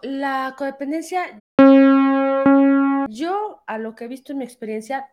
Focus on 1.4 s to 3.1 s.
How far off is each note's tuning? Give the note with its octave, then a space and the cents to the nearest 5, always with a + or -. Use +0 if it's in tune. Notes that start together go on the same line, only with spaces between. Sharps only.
C#4 -40
C#4 -15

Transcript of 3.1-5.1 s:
yo a lo que he visto en mi experiencia,